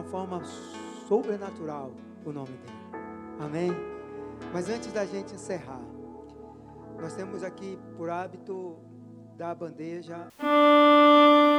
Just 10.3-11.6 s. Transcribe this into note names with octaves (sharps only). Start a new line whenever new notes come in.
D4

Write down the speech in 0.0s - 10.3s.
forma sobrenatural o nome dele. Amém? Mas antes da gente encerrar, nós temos aqui por hábito dar a bandeja